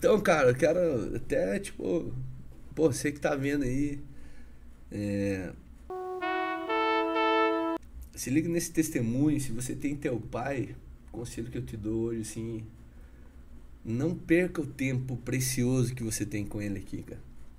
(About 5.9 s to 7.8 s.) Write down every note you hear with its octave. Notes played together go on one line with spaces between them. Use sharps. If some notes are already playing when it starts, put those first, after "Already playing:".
Already playing: F#4
E4 F#4
E4 A4
A4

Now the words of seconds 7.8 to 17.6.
se liga nesse testemunho, se você tem teu pai, o conselho que eu te dou hoje, assim, não perca o tempo precioso que você tem com ele aqui, cara.